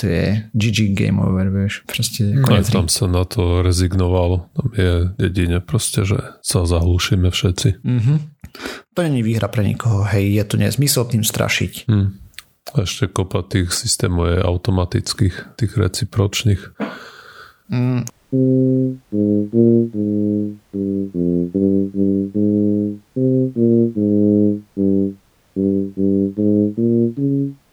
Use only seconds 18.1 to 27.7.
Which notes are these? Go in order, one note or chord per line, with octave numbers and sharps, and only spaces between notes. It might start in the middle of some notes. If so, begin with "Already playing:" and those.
C3
G#2
A#2
G#2
G2
F2
G2
G2
G#2
C3
A#2
G#2
G2
G2
G2
G#2
A#2
C#3